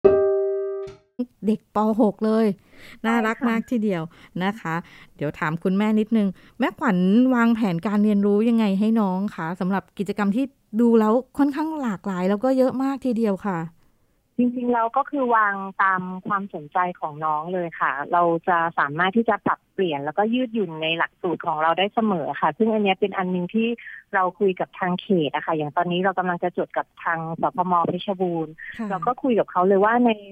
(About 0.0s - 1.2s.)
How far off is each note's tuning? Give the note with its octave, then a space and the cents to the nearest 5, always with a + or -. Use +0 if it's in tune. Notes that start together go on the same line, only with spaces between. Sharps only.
G4 +0 D#5 +0